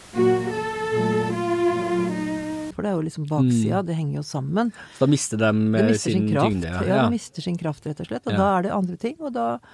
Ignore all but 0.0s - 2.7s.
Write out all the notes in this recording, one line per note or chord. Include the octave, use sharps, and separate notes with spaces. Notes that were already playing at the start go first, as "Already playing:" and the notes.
A#2 F#3 A#3 F#4
A4
A#2 F#3 A3
F4
A#2 F#3 A3
D#4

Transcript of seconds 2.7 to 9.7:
for det er jo liksom baksida, det henger jo sammen. Så da mister de Det eh, mister sin sin kraft. tyngde? Ja, det mister sin kraft, rett og slett. Og Ja. da er det andre ting, og da